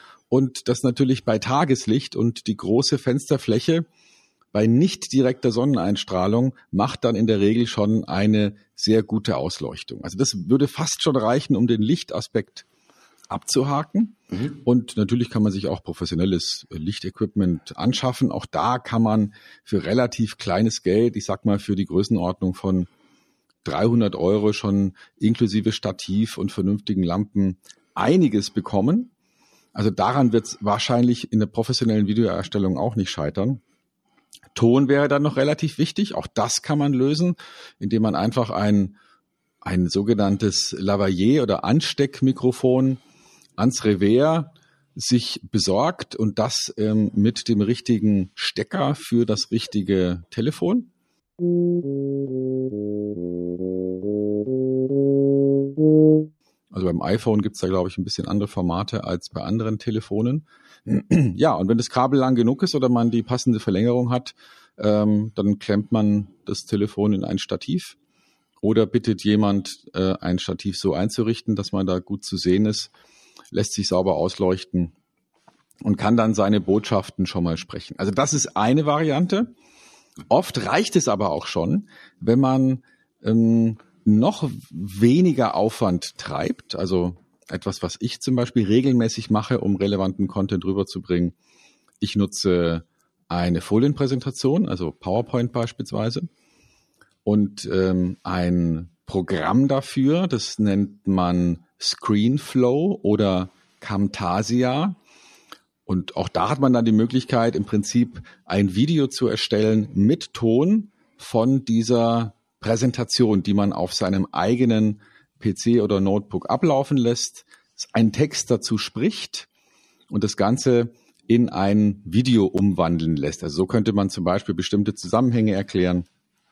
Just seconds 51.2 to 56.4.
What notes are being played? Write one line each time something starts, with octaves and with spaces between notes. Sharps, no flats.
F3
C#3
C3
G#2
F2
F#2
G#2
C3
C#3
D#3